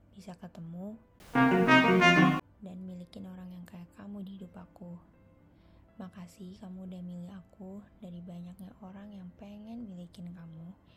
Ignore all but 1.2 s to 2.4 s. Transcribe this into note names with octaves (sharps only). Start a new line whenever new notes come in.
C3 A#3
F#3 A#3
C3 D#4
F#3 A#3
F2 F4
D#3 F#3 C4 F#4